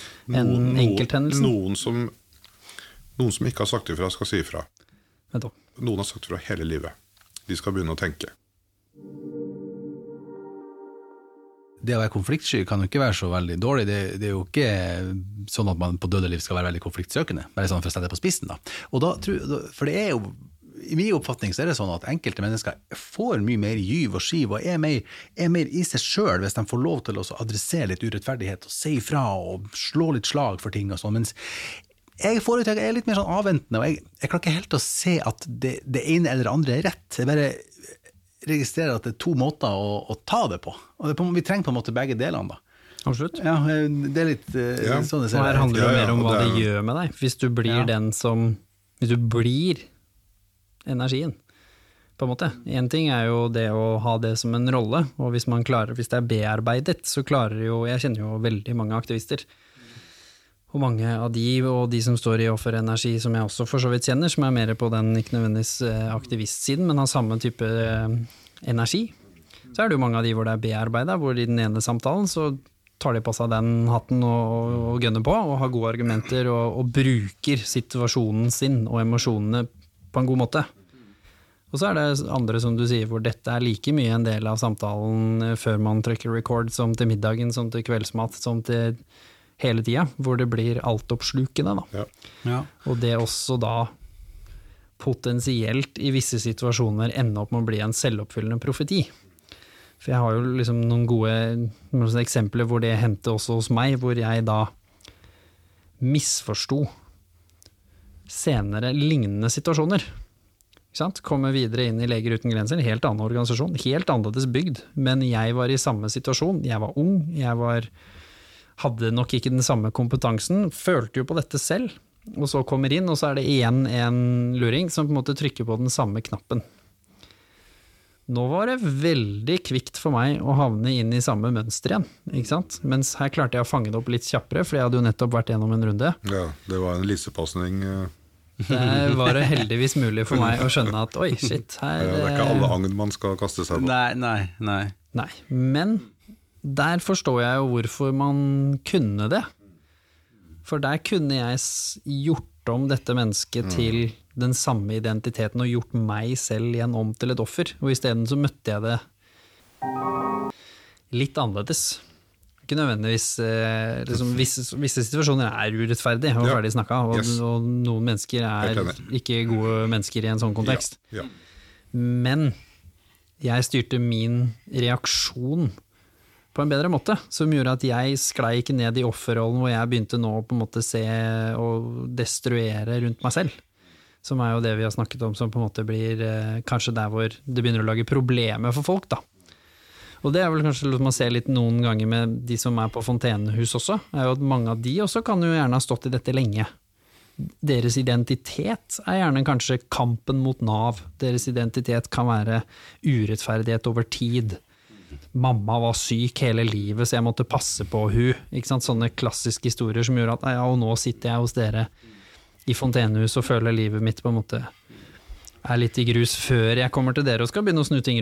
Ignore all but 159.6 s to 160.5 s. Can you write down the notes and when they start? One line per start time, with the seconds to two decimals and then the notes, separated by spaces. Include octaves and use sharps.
159.82 C3 G5 A#5
159.96 D#6
160.02 C3 A#5 C#6
160.15 D#6
160.21 G#3 A#5 C#6